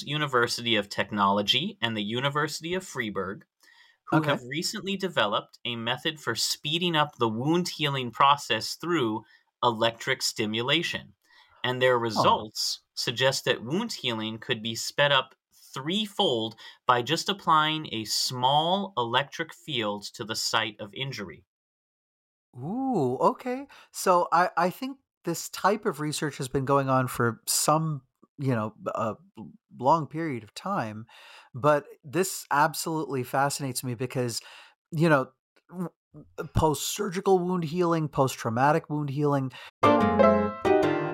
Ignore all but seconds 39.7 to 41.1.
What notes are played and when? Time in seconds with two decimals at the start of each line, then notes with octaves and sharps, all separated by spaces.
39.83 A#3 D4 A4 C5 F5 D6
40.00 F#2 G#3
40.19 C5 E5
40.65 D#4 F#4 G4 D#5
40.83 D3 D#3 F4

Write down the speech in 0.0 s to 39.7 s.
University of Technology and the University of Freiburg who Okay. have recently developed a method for speeding up the wound healing process through electric stimulation. And their results suggest that wound healing could be sped up threefold by just applying a small electric field to the site of injury. Ooh, okay. So I, I think this type of research has been going on for some, you know, a long period of time, but this absolutely fascinates me because, you know, post surgical wound healing, post traumatic wound healing,